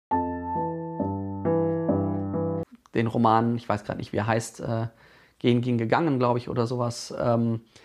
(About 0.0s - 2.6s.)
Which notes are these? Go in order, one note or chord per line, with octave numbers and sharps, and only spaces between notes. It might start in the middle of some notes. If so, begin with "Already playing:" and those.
F2 A5
E3
G2
E3
G2
E3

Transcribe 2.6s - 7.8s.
den Roman, ich weiß gerade nicht, wie er heißt, äh, Gehen, Gehen, Gegangen, glaube ich, oder sowas, ähm,